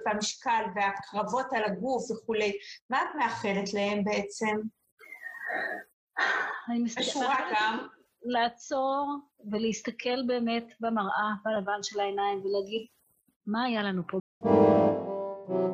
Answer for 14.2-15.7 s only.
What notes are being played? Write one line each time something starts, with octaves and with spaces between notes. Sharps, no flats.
F2 G#2 E3 G3 A3 A#3
G3
C3 E3 F#3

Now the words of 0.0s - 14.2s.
והמשקל והקרבות על הגוף וכולי? מה את מאחלת להם בעצם? אני מסתכלת גם. לעצור ולהסתכל באמת במראה, בלבן של העיניים, ולהגיד, מה היה לנו פה